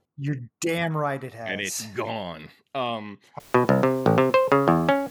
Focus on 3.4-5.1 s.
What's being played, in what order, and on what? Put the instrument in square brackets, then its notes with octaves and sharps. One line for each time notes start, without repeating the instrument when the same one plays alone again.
[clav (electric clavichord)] B2
C2
C3
A1
C3
C5
C#3
E2
C#4